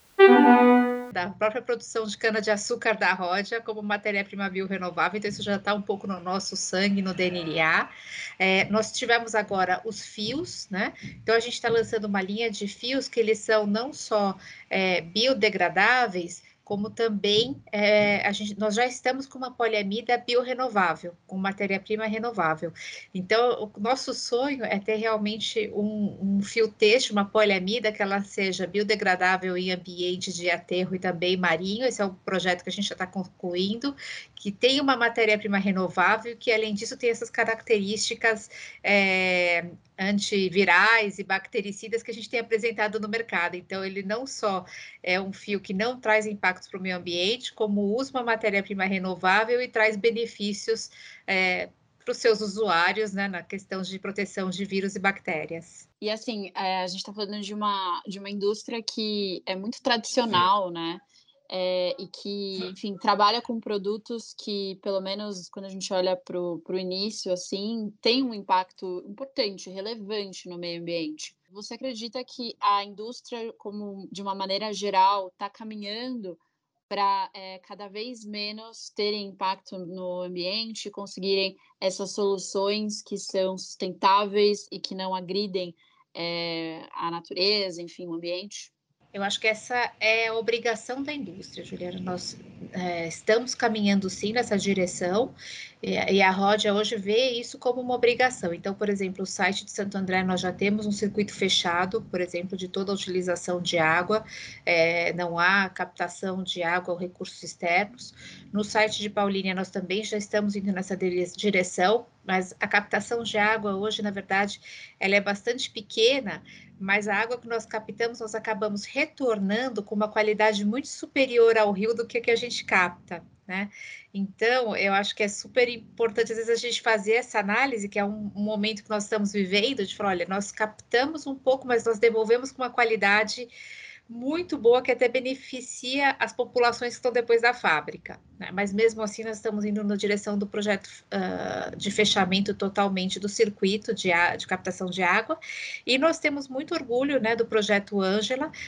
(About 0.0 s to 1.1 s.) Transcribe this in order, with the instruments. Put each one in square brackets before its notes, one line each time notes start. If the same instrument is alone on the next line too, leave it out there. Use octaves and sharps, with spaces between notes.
[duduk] G4
B3
D4
B3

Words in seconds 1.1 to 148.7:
da própria produção de cana-de-açúcar da Rodia como matéria-prima biorrenovável, então isso já está um pouco no nosso sangue, no DNA. É, nós tivemos agora os fios, né, então a gente está lançando uma linha de fios que eles são não só é, biodegradáveis, como também é, gente, nós já estamos com uma poliamida biorrenovável, com matéria-prima renovável. Então, o nosso sonho é ter realmente um, um fio têxtil, uma poliamida, que ela seja biodegradável em ambiente de aterro e também marinho. Esse é o projeto que a gente já está concluindo, que tem uma matéria-prima renovável, que além disso tem essas características é, antivirais e bactericidas que a gente tem apresentado no mercado. Então, ele não só é um fio que não traz impactos para o meio ambiente, como usa uma matéria-prima renovável e traz benefícios é, para os seus usuários, né, na questão de proteção de vírus e bactérias. E assim, é, a gente está falando de uma, de uma indústria que é muito tradicional, né? É, e que, enfim, trabalha com produtos que, pelo menos quando a gente olha para o início, assim, tem um impacto importante, relevante no meio ambiente. Você acredita que a indústria, como de uma maneira geral, está caminhando para é, cada vez menos terem impacto no ambiente, conseguirem essas soluções que são sustentáveis e que não agridem é, a natureza, enfim, o ambiente? Eu acho que essa é a obrigação da indústria, Juliana. Nós é, estamos caminhando sim nessa direção e, e a Rodia hoje vê isso como uma obrigação. Então, por exemplo, o site de Santo André nós já temos um circuito fechado, por exemplo, de toda a utilização de água, é, não há captação de água ou recursos externos. No site de Paulínia nós também já estamos indo nessa direção, mas a captação de água hoje, na verdade, ela é bastante pequena, mas a água que nós captamos, nós acabamos retornando com uma qualidade muito superior ao rio do que a gente capta, né? Então, eu acho que é super importante, às vezes, a gente fazer essa análise, que é um, um momento que nós estamos vivendo, de falar, olha, nós captamos um pouco, mas nós devolvemos com uma qualidade muito boa que até beneficia as populações que estão depois da fábrica. Né? Mas mesmo assim, nós estamos indo na direção do projeto uh, de fechamento totalmente do circuito de, de, captação de água. E nós temos muito orgulho né, do projeto Ângela,